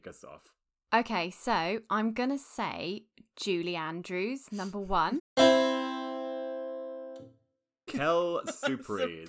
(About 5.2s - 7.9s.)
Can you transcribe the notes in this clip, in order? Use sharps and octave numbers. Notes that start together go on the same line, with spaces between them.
C4 E4